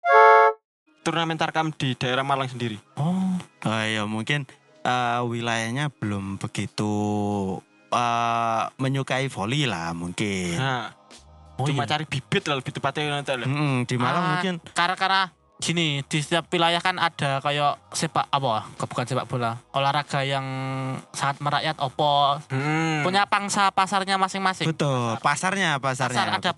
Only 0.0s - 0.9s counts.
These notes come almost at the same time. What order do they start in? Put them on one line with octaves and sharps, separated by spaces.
F5 C#5 A4